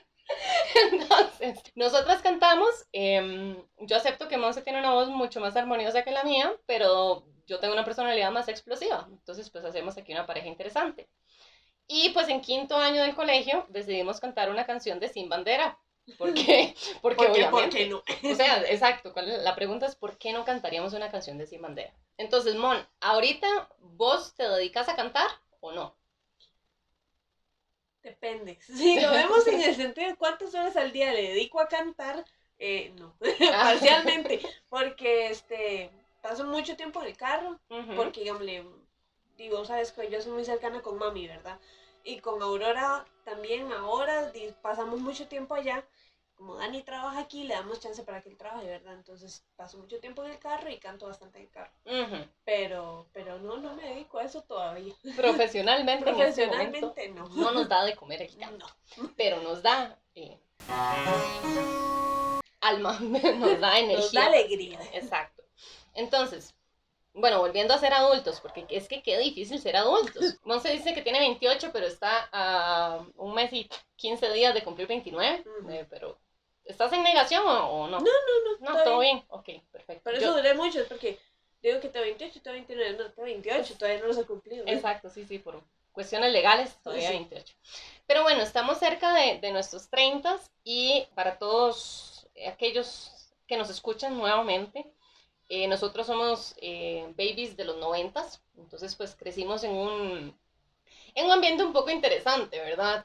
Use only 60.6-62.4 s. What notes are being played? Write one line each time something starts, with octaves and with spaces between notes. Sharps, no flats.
B2
C#3
F#3
G#3
D#4
C#4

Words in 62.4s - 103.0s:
alma, nos da energía. Nos da alegría. Exacto. Entonces, bueno, volviendo a ser adultos, porque es que qué difícil ser adultos. Monse dice que tiene 28, pero está a un mes y 15 días de cumplir 29, Ujú. eh, pero ¿estás en negación o, o no? No, no, no. No, está todo bien. bien. Ok, perfecto. Por Yo- eso duré mucho, es porque digo que tengo 28, tengo 29, no, tengo 28, todavía no los he cumplido. Exacto, sí, sí, por cuestiones legales, todavía Sí. 28. Pero bueno, estamos cerca de, de nuestros 30 y para todos aquellos que nos escuchan nuevamente, eh, nosotros somos eh, babies de los 90, entonces pues crecimos en un, en un ambiente un poco interesante, ¿verdad?